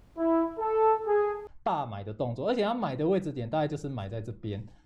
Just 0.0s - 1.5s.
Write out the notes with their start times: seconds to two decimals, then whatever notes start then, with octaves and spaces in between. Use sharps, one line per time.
0.17 E4
0.57 A4
1.06 G#4